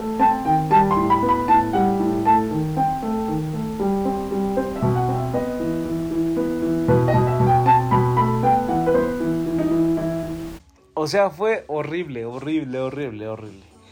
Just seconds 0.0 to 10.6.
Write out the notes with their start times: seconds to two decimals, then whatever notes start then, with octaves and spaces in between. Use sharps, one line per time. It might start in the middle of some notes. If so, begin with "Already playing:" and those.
Already playing: A3
0.19 C4 A5
0.45 D#3 G5
0.70 G3 A5
0.91 C6
0.96 A2
1.10 B5
1.23 B3
1.29 B5
1.48 A2 A5
1.73 G3 F#5
1.99 A2
2.25 A3 A5
2.51 D#3
2.76 C4 G5
3.02 A3
3.28 D#3
3.53 A3
3.79 G3
4.05 C4
4.31 G3
4.57 C4 C5
4.76 E5
4.82 B2
4.95 F#5
5.08 C4
5.14 E5
5.33 B3 D#5
5.60 E3
5.85 E3
6.11 E3
6.37 B3
6.62 E3
6.88 B2 B4
7.08 D#5
7.14 B2
7.27 E5
7.40 B2
7.47 G5
7.66 C4 A5
7.91 B2 B5
8.17 A3 B5
8.43 B3 G5
8.68 E3 F#5
8.86 B4
8.94 B3 C5
9.20 E3
9.46 E3
9.58 D#4
9.71 E3
9.97 E3 E4
10.23 E3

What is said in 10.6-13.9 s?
O sea, fue horrible, horrible, horrible, horrible.